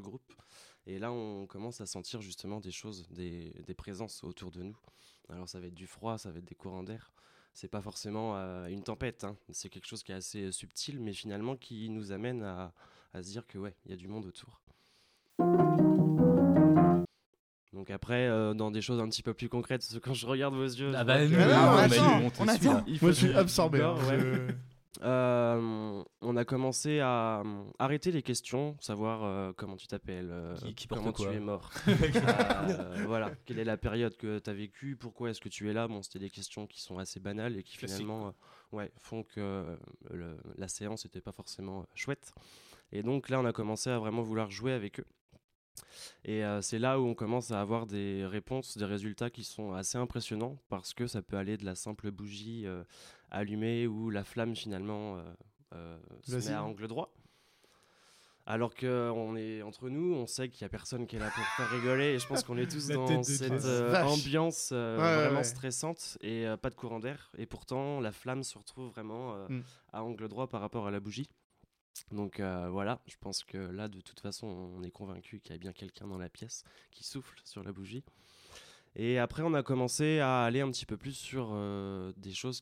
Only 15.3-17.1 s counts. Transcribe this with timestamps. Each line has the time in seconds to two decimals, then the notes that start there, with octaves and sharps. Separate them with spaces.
15.39 F3 F4
15.53 F#4
15.58 D#3 F4
15.78 F#3 D#4
15.98 D#3
16.17 F2 B3
16.37 F2 C#4
16.56 D#3 D#4
16.76 F2 F4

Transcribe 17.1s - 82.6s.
Donc après, euh, dans des choses un petit peu plus concrètes, quand je regarde vos yeux, Ah bah non, bah, on on attend. Moi, je suis absorbé. hein. ouais. Euh, on a commencé à euh, arrêter les questions, savoir euh, comment tu t'appelles, Qui- comment quoi tu es mort, voilà, quelle est la période que tu as vécue, pourquoi est-ce que tu es là? Bon, c'était des questions qui sont assez banales et qui Classique, finalement ouais, font que le- la séance n'était pas forcément chouette. Et donc là, on a commencé à vraiment vouloir jouer avec eux. Et euh, c'est là où on commence à avoir des réponses, des résultats qui sont assez impressionnants parce que ça peut aller de la simple bougie euh, allumée où la flamme finalement euh, se met à angle droit. Alors que on est entre nous, on sait qu'il y a personne qui est là pour faire rigoler et je pense qu'on est tous dans cette ambiance Ouais, vraiment ouais. stressante et pas de courant d'air et pourtant la flamme se retrouve vraiment Mm. à angle droit par rapport à la bougie. Donc euh, voilà, je pense que là, de toute façon, on est convaincu qu'il y a bien quelqu'un dans la pièce qui souffle sur la bougie. Et après, on a commencé à aller un petit peu plus sur euh, des choses